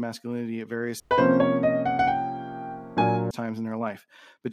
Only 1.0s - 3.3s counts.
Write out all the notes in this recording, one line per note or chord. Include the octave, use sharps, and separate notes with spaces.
B4
C3 F3 A#3 C#4 C5
C#5
D#5
F#5
F#5
G5
A#2 F#3 A#3 D4 G#5